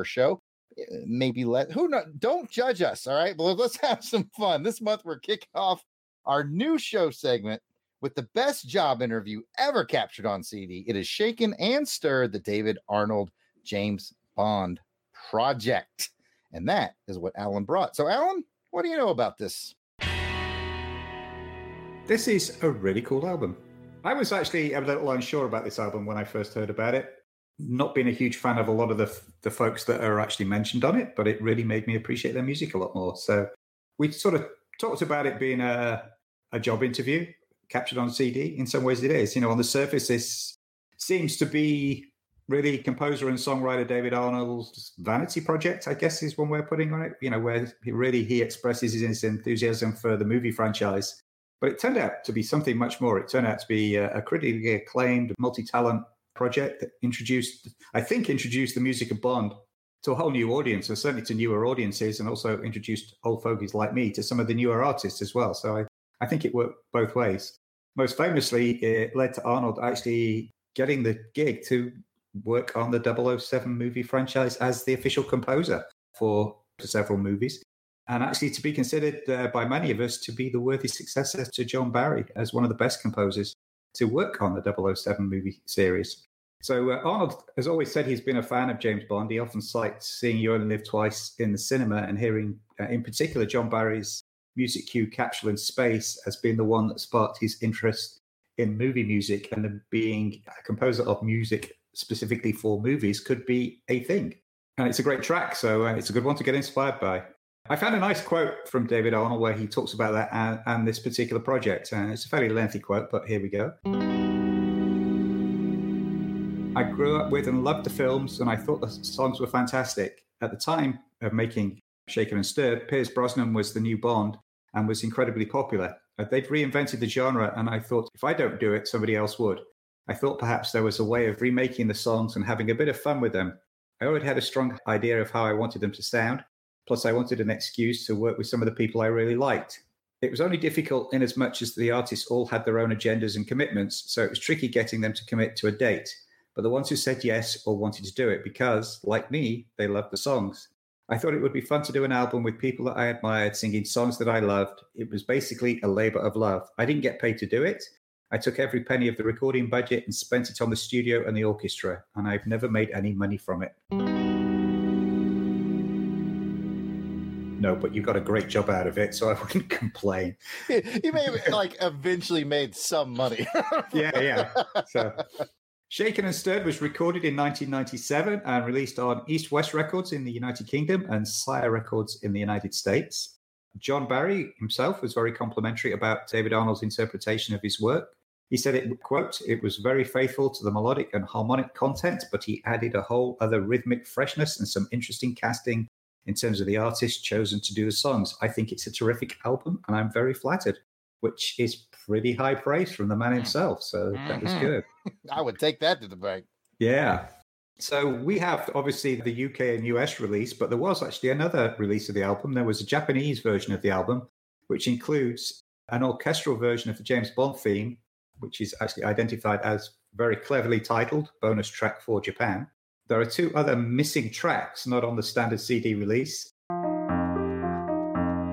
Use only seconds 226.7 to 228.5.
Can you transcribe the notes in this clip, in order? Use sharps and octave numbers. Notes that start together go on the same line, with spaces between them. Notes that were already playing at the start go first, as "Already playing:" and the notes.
Already playing: F3
D#4
F2
G4
F3
D#4
F2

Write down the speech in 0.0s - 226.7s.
show. Eh, Maybe let who know. Don't judge us, all right? But let's have some fun. This month we're kicking off our new show segment with the best job interview ever captured on CD. It has shaken and stirred the David Arnold James Bond project. And that is what Alan brought. So, Alan, what do you know about this? This is a really cool album. I was actually a little unsure about this album when I first heard about it. Not being a huge fan of a lot of the the folks that are actually mentioned on it, but it really made me appreciate their music a lot more. So we sort of talked about it being a a job interview captured on CD. In some ways, it is. You know, on the surface, this seems to be really composer and songwriter David Arnold's vanity project. I guess is one way of putting on it. You know, where he really he expresses his enthusiasm for the movie franchise. But it turned out to be something much more. It turned out to be a, a critically acclaimed, multi-talent project that introduced, I think, introduced the music of Bond to a whole new audience, and certainly to newer audiences, and also introduced old fogies like me to some of the newer artists as well. So I, I think it worked both ways. Most famously, it led to Arnold actually getting the gig to work on the 007 movie franchise as the official composer for several movies and actually to be considered uh, by many of us to be the worthy successor to John Barry as one of the best composers to work on the 007 movie series. So uh, Arnold has always said he's been a fan of James Bond. He often cites seeing You Only Live Twice in the cinema and hearing, uh, in particular, John Barry's music cue Capsule in Space as being the one that sparked his interest in movie music and being a composer of music specifically for movies could be a thing. And it's a great track, so uh, it's a good one to get inspired by. I found a nice quote from David Arnold where he talks about that and, and this particular project. And it's a fairly lengthy quote, but here we go. I grew up with and loved the films, and I thought the songs were fantastic. At the time of making Shaken and Stirred, Pierce Brosnan was the new Bond and was incredibly popular. Uh, They'd reinvented the genre, and I thought if I don't do it, somebody else would. I thought perhaps there was a way of remaking the songs and having a bit of fun with them. I already had a strong idea of how I wanted them to sound, plus, I wanted an excuse to work with some of the people I really liked. It was only difficult in as much as the artists all had their own agendas and commitments, so it was tricky getting them to commit to a date. But the ones who said yes all wanted to do it because, like me, they loved the songs. I thought it would be fun to do an album with people that I admired singing songs that I loved. It was basically a labor of love. I didn't get paid to do it. I took every penny of the recording budget and spent it on the studio and the orchestra, and I've never made any money from it. No, but you got a great job out of it, so I wouldn't complain. you may have like eventually made some money. yeah, yeah. So, Shaken and Stirred was recorded in 1997 and released on East West Records in the United Kingdom and Sire Records in the United States. John Barry himself was very complimentary about David Arnold's interpretation of his work. He said it, quote, it was very faithful to the melodic and harmonic content, but he added a whole other rhythmic freshness and some interesting casting in terms of the artist chosen to do the songs. I think it's a terrific album and I'm very flattered, which is pretty high praise from the man mm. himself. So that was mm-hmm. good. I would take that to the bank. Yeah. So we have obviously the UK and US release, but there was actually another release of the album. There was a Japanese version of the album, which includes an orchestral version of the James Bond theme, which is actually identified as very cleverly titled Bonus Track for Japan. There are two other missing tracks not on the standard CD release